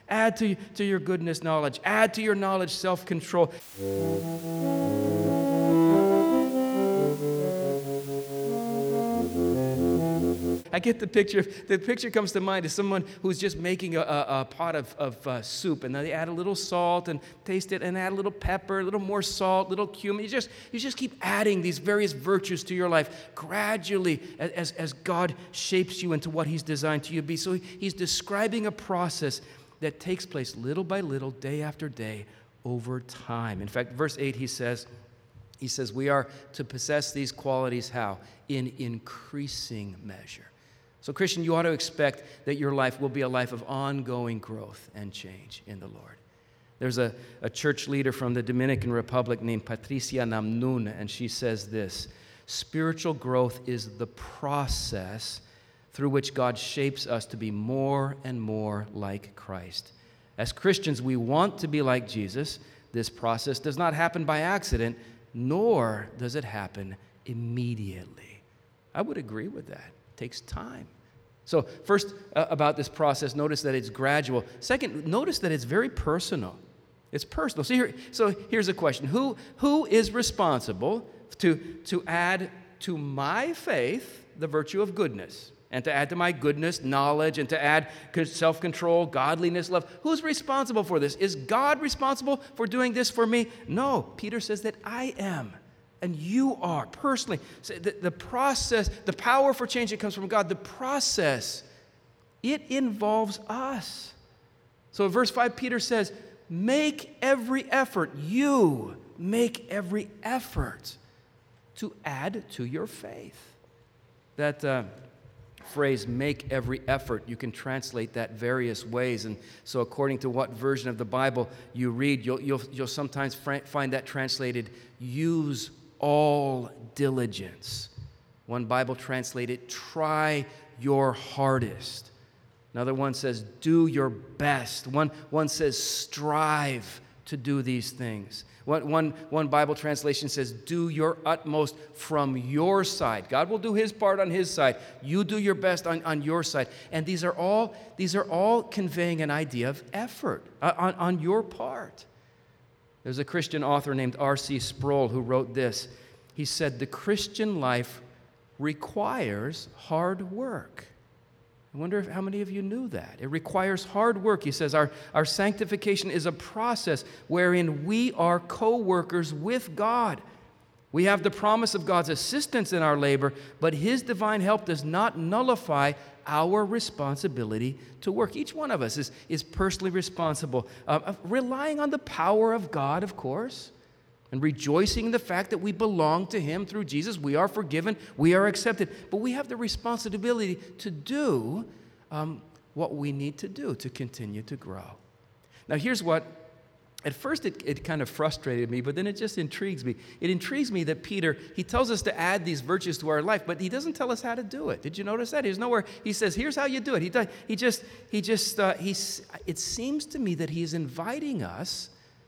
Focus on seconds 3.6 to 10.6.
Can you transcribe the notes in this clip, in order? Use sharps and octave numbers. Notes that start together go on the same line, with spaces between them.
G2
E3
E3
E3
C#4
G#2
E3
C#4
E3
E4
G3
E4
C4
C4
G3
D3
D3
F#3
C#3
C#3
C#3
C#3
A#3
C#3
A#3
F2
F2
C3
F2
E3
F2
F2